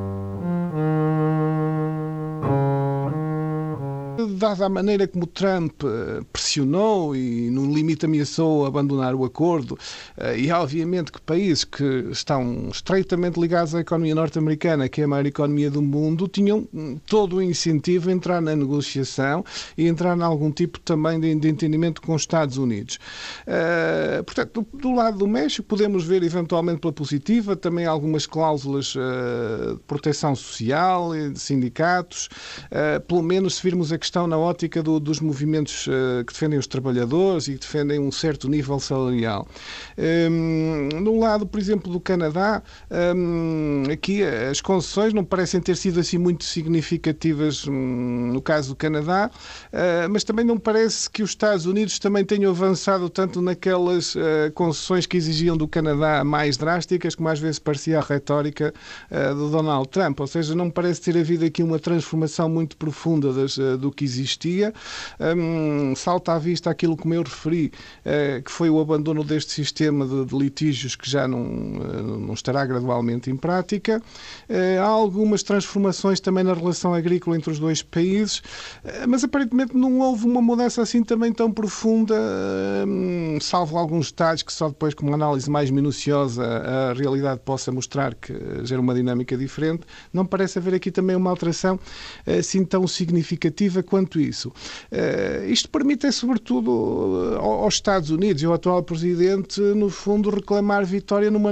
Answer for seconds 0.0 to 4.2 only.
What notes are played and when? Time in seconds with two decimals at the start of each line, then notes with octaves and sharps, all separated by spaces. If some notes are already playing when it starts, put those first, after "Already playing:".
Already playing: G2
0.40 F3
0.74 D#3
2.42 C#3
3.11 D#3
3.78 C#3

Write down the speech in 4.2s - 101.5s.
dada a maneira como Trump eh, pressionou e no limite ameaçou abandonar o acordo, e obviamente que países que estão estreitamente ligados à economia norte-americana, que é a maior economia do mundo, tinham hum, todo o incentivo a entrar na negociação e entrar em algum tipo também de, entendimento com os Estados Unidos. Portanto, do, do, lado do México, podemos ver eventualmente pela positiva também algumas cláusulas de proteção social, sindical, sindicatos, pelo menos se virmos a questão na ótica do, dos movimentos que defendem os trabalhadores e que defendem um certo nível salarial. Um, no lado, por exemplo, do Canadá, um, aqui as concessões não parecem ter sido assim muito significativas um, no caso do Canadá, uh, mas também não parece que os Estados Unidos também tenham avançado tanto naquelas uh, concessões que exigiam do Canadá mais drásticas, como às vezes parecia a retórica uh, do Donald Trump. Ou seja, não parece ter havido aqui uma transformação muito profunda das, do que existia. Um, salta à vista aquilo como eu referi, que foi o abandono deste sistema de, de litígios que já não, não estará gradualmente em prática. Há algumas transformações também na relação agrícola entre os dois países, mas aparentemente não houve uma mudança assim também tão profunda, salvo alguns detalhes que só depois, com uma análise mais minuciosa, a realidade possa mostrar que gera uma dinâmica diferente. Não parece haver aqui também uma alteração assim tão significativa quanto isso. Isto permite, sobretudo, aos Estados Unidos e ao atual Presidente, no fundo, reclamar vitória numa